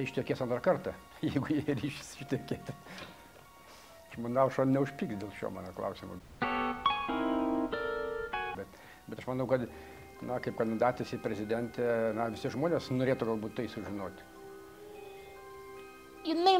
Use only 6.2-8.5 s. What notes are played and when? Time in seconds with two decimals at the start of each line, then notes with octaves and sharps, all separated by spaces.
6.42 B3 G4 A4 C#5
6.86 G#5 C#6
7.09 C4 D#4 E4 A#4
7.73 A4 A#4 D5
8.33 F#4 G#5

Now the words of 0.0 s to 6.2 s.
ištekės antrą kartą, jeigu jie ryšys ištekėti. Aš manau, aš neužpyks dėl šio mano klausimo,